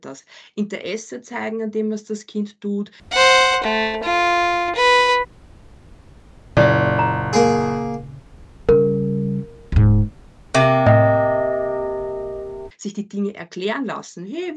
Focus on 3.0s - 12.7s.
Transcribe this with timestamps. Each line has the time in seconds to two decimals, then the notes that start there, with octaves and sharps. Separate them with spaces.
3.12 C5 F#5
3.63 A3
4.03 F4
4.75 B4
6.57 F#1 A#2 C#3 D5
6.99 A#5
7.33 A#3 G#4
8.69 C#3 G3 A#4
9.72 D1 G#2
10.55 C3 A#3
10.86 A2 D#5